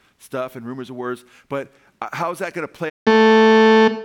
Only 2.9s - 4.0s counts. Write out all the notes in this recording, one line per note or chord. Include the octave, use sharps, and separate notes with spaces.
A3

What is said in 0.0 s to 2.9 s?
stuff and rumors of wars, but Uh, how's that going to play